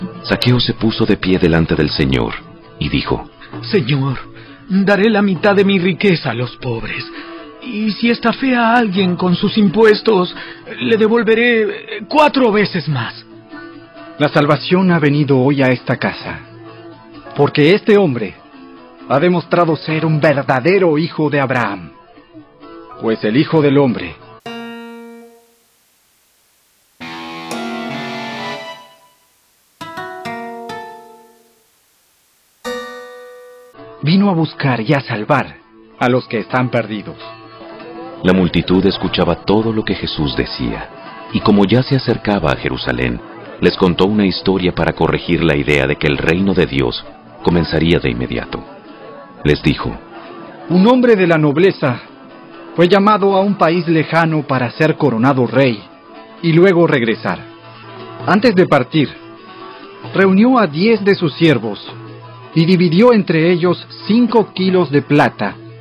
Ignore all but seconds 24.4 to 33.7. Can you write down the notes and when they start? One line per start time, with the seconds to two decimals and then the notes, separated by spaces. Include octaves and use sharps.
24.46 A#3
27.01 E2
27.51 A#3 F#4 E5
27.90 C#3 D4
28.35 E5 G5 B5
29.81 E4
29.97 F#4
30.25 A#3
30.69 A4
32.65 B3 D5 A#5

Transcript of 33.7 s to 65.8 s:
vino a buscar y a salvar a los que están perdidos. La multitud escuchaba todo lo que Jesús decía, y como ya se acercaba a Jerusalén, les contó una historia para corregir la idea de que el reino de Dios comenzaría de inmediato. Les dijo, Un hombre de la nobleza fue llamado a un país lejano para ser coronado rey y luego regresar. Antes de partir, reunió a diez de sus siervos y dividió entre ellos cinco kilos de plata,